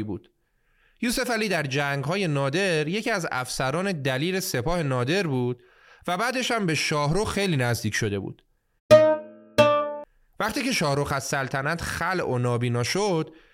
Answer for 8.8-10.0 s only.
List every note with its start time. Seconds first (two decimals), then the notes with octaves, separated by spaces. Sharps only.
8.91 D#4
9.58 D4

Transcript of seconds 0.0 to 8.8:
بود. یوسف علی در جنگ های نادر یکی از افسران دلیل سپاه نادر بود و بعدش هم به شاهرخ خیلی نزدیک شده بود.